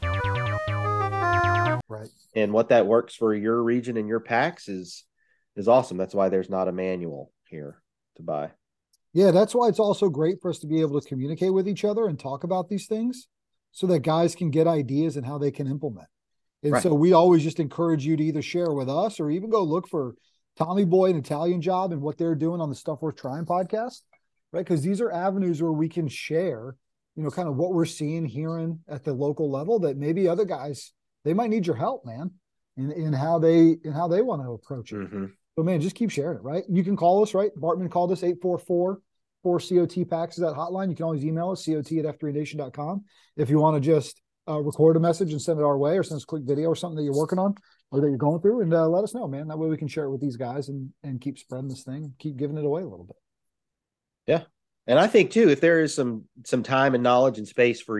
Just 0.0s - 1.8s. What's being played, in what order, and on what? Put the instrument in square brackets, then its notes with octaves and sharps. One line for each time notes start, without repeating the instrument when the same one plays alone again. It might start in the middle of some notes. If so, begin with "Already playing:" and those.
[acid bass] F2 [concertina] D5
[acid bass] G2
[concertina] B4
[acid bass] G2
[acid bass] B2 [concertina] D5
[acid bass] G#2
[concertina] D#5
[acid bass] G#2 [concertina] D5
[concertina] G#4
G4
G4
F4
[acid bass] G2
G2
G#2
[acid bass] B2 [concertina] D#4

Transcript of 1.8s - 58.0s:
Right. and what that works for your region and your packs is is awesome. That's why there's not a manual here to buy. Yeah, that's why it's also great for us to be able to communicate with each other and talk about these things so that guys can get ideas and how they can implement. And Right. so we always just encourage you to either share with us or even go look for Tommy Boy and Italian Job and what they're doing on the Stuff Worth Trying podcast, right? Because these are avenues where we can share, you know, kind of what we're seeing, hearing at the local level that maybe other guys they might need your help, man, in, in how they in how they want to approach it. Mm-hmm. But man, just keep sharing it, right? You can call us, right? Bartman called us 844 4 COT packs is that hotline. You can always email us, COT at f3nation.com. If you want to just uh, record a message and send it our way or send us a quick video or something that you're working on or that you're going through and uh, let us know, man. That way we can share it with these guys and, and keep spreading this thing, keep giving it away a little bit. Yeah. And I think too, if there is some some time and knowledge and space for